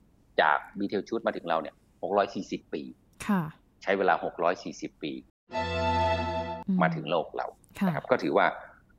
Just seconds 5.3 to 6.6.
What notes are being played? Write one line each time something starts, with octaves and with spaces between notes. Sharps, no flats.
F2 B3 F4 E5 A5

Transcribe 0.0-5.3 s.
จากบีเทลจูสมาถึงเราเนี่ย 640 ปี ใช้เวลา 640 ปี